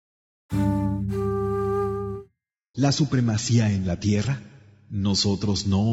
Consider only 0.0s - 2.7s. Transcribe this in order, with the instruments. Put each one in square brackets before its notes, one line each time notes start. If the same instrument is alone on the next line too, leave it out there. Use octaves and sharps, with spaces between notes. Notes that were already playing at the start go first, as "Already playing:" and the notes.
[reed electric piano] D2 G#2 G3 [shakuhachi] D4
[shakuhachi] G4